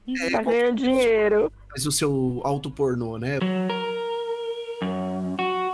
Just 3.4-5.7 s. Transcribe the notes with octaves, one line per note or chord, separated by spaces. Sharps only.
F#3
A#4
F#2
F#4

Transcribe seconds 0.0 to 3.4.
É, Tá ganhando dinheiro. Faz o seu auto pornô, né?